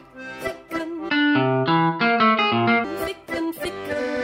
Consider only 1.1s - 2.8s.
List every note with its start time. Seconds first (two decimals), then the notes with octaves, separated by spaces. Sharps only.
1.11 D4
1.35 C3
1.68 E3
2.01 A#3
2.20 A3
2.39 G#4
2.52 A#2
2.67 A#3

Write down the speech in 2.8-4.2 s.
ficken.